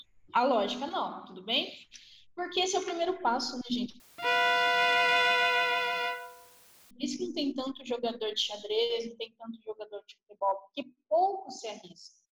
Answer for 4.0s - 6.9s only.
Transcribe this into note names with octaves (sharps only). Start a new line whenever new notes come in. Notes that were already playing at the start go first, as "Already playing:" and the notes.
B4 F5